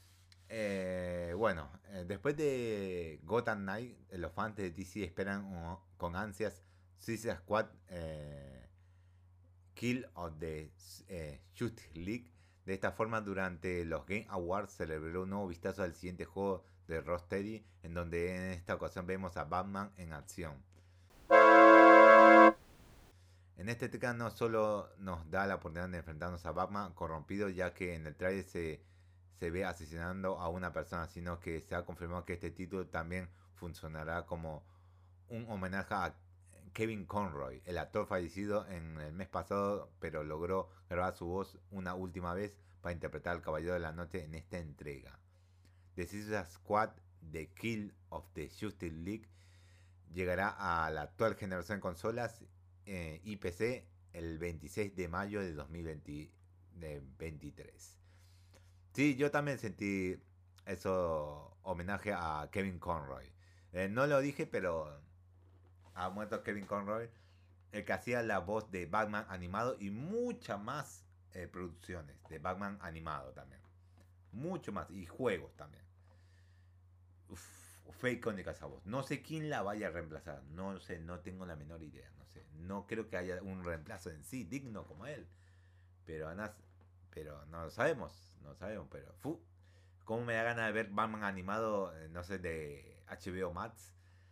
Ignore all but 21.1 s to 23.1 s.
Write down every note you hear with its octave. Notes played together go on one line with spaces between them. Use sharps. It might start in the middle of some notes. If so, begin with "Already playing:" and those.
A3 E4 C5 C#5 F5